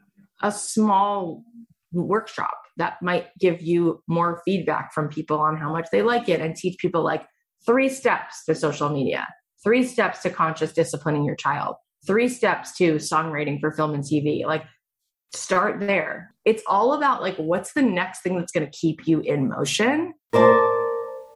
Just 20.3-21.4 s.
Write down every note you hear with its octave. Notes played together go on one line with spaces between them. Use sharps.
A#4 C5 D5 A5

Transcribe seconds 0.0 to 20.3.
a small workshop that might give you more feedback from people on how much they like it and teach people like three steps to social media three steps to conscious disciplining your child three steps to songwriting for film and tv like start there. It's all about like, what's the next thing that's going to keep you in motion?